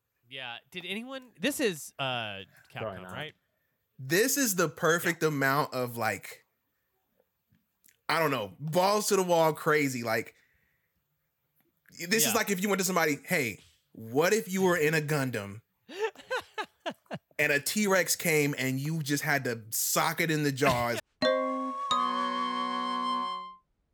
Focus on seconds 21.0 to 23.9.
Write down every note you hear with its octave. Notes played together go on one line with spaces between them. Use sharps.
C4 C5 D#5 C6 C#6
F#3 B3 C#5 C6 D#6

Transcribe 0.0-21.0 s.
yeah. Did anyone? This is uh Capcom, right? This is the perfect amount of like I don't know, balls to the wall crazy. Like this Yeah. is like if you went to somebody, hey, what if you were in a Gundam and a T-Rex came and you just had to sock it in the jaw as